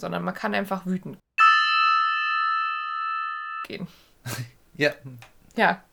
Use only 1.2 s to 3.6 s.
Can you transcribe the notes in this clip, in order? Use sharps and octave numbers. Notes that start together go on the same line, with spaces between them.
D#6 E6 A6 E7